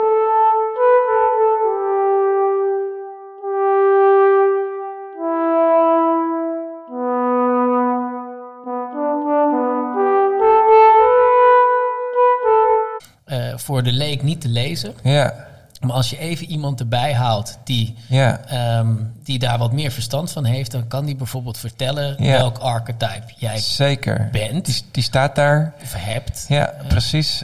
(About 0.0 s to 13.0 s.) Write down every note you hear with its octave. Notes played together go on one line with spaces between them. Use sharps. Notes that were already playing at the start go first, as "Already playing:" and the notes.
Already playing: A4
B4
A4
A4
G4
G4
E4
B3
B3
D4
D4
B3
G4
A4
A4
B4
B4
A4